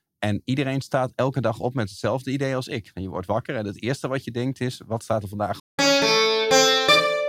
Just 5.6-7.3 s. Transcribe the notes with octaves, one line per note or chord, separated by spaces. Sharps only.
C#4
A3
C4
D5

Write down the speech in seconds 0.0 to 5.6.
En iedereen staat elke dag op met hetzelfde idee als ik. En je wordt wakker en het eerste wat je denkt is: wat staat er vandaag